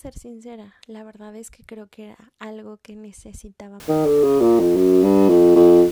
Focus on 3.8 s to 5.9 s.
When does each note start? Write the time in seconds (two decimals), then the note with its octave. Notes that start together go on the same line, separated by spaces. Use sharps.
3.88 D#3
4.06 D3
4.23 C#3
4.41 A#2
4.59 F2
4.76 F#2
5.03 G2
5.29 F2
5.56 F2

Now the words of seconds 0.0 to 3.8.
ser sincera, la verdad es que creo que era algo que necesitaba